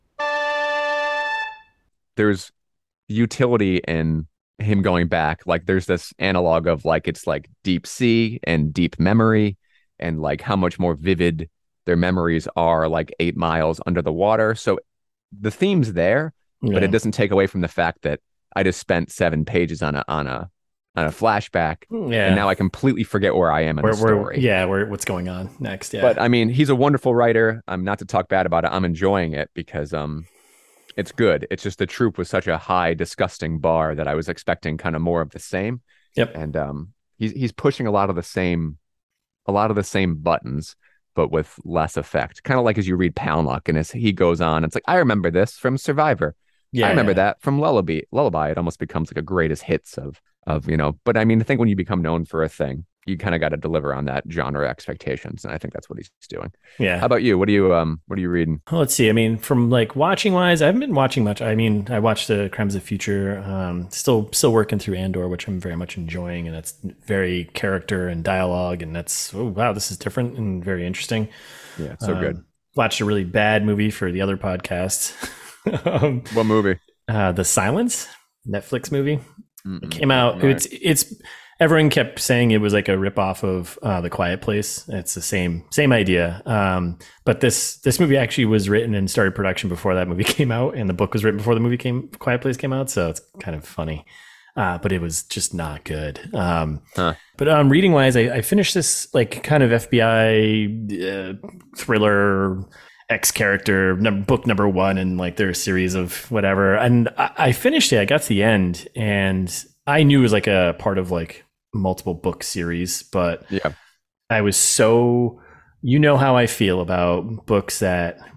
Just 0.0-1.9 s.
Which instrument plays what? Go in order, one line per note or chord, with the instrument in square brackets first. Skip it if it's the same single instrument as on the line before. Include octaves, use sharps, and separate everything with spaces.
[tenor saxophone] D5 [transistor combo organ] A5